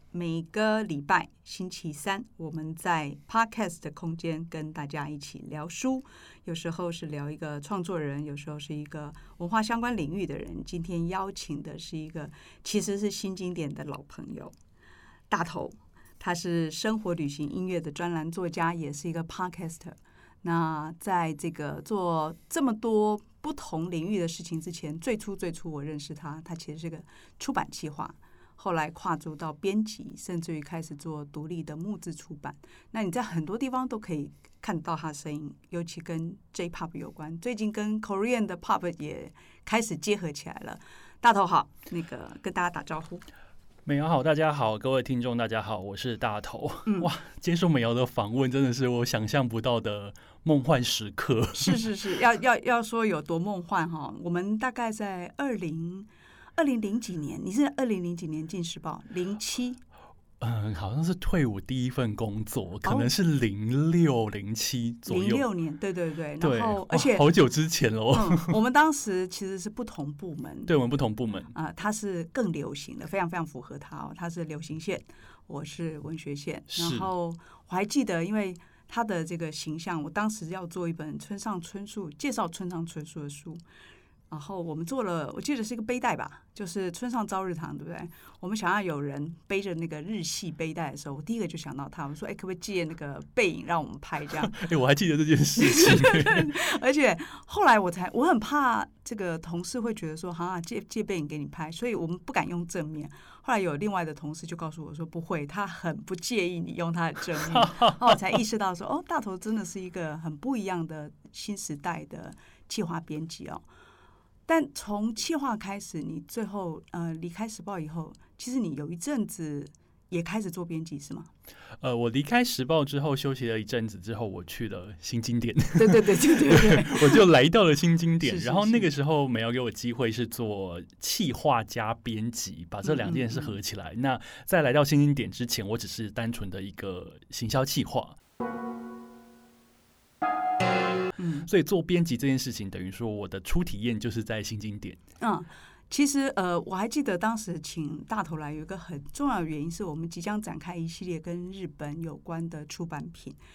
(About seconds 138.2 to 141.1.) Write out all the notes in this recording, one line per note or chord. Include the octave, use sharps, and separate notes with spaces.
A#3 F#4 B4
D#4 F5 F#5 G#5 D#6
F#2 F#3 C4 F4 G4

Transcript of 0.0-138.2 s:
每个礼拜星期三，我们在 Podcast 的空间跟大家一起聊书。有时候是聊一个创作人，有时候是一个文化相关领域的人。今天邀请的是一个其实是新经典的老朋友，大头。他是生活、旅行、音乐的专栏作家，也是一个 Podcaster。那在这个做这么多不同领域的事情之前，最初最初我认识他，他其实是个出版企划，后来跨足到编辑，甚至于开始做独立的木质出版。那你在很多地方都可以看到他的身影，尤其跟 J-Pop 有关，最近跟 Korean 的 Pop 也 开始结合起来了。大头好，那个跟大家打招呼。美瑶好，大家好，各位听众大家好，我是大头。嗯、哇，接受美瑶的访问真的是我想象不到的梦幻时刻。是是是，要要要说有多梦幻哈，我们大概在二零二零零几年，你是二零零几年进时报零七。嗯，好像是退伍第一份工作，可能是零六零七左右。零六年，对对对，然后而且好久之前喽、嗯。我们当时其实是不同部门， 对我们不同部门啊，他是更流行的，非常非常符合他哦。他是流行线，我是文学线。然后我还记得，因为他的这个形象，我当时要做一本村上春树介绍村上春树的书。然后我们做了，我记得是一个背带吧，就是村上朝日堂，对不对？我们想要有人背着那个日系背带的时候，我第一个就想到他，我说：“哎，可不可以借那个背影让我们拍这样？” 哎，我还记得这件事情。而且后来我才，我很怕这个同事会觉得说：“哈，借借背影给你拍。”所以我们不敢用正面。后来有另外的同事就告诉我说：“不会，他很不介意你用他的正面。”然后我才意识到说：“哦，大头真的是一个很不一样的新时代的计划编辑哦。”但从企划开始，你最后呃离开时报以后，其实你有一阵子也开始做编辑，是吗？呃，我离开时报之后休息了一阵子之后，我去了新经典。对对对对对，对， 我就来到了新经典。然后那个时候，没有给我机会是做企划加编辑，把这两件事合起来。嗯嗯嗯，那在来到新经典之前，我只是单纯的一个行销企划。